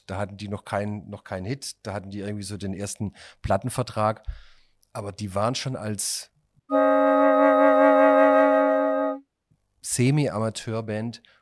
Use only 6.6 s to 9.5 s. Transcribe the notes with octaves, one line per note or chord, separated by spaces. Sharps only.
C#4 C5 D#5 D#6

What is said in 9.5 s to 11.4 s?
Semi-Amateur-Band